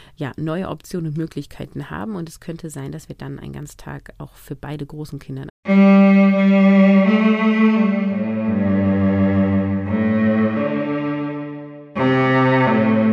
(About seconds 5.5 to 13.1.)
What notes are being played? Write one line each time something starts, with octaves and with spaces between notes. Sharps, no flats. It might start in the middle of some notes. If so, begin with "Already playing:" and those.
G3
G3
A3
G3
A2
G2
A2
D3
C3
A2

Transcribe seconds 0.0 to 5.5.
ja neue Optionen und Möglichkeiten haben. Und es könnte sein, dass wir dann einen Ganztag auch für beide großen Kinder in